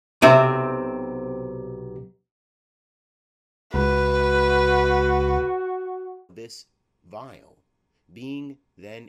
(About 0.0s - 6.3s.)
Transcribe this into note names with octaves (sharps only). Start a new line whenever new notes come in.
B1 C3 C4 E5
C#2 F#4 B4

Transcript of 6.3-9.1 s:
this vial, being then